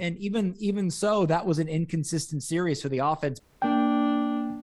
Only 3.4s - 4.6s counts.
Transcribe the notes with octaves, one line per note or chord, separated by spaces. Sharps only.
A#3 D4 G5